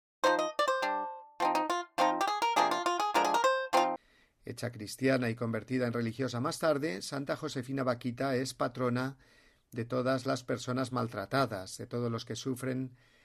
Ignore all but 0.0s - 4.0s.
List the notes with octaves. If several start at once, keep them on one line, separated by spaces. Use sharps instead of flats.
F3 A#3 D#4 C5
D#5
D5
C5
G3 D4
F3 C4 D#4
D#4
F4
F3 C4 D#4 F4
G4
G#4
A#4
C3 F3 A#3 D4 G#4
F4
F4
G#4
D3 F3 G#3 D4 A#4
G#4
A#4
C5
F3 C4 D#4 F4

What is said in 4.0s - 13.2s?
Hecha cristiana y convertida en religiosa más tarde, Santa Josefina Vaquita es patrona de todas las personas maltratadas, de todos los que sufren